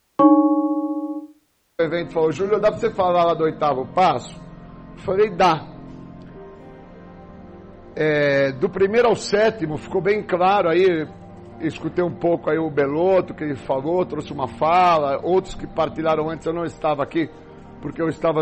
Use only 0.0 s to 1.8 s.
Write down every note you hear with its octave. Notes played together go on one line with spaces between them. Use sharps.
D4 D#4 C#5 G#5 C#6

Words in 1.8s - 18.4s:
evento falou, Júlio, dá para você falar lá do oitavo passo? Eu falei, dá. É, do primeiro ao sétimo ficou bem claro aí, escutei um pouco aí o Beloto que ele falou, trouxe uma fala, outros que partilharam antes, eu não estava aqui, porque eu estava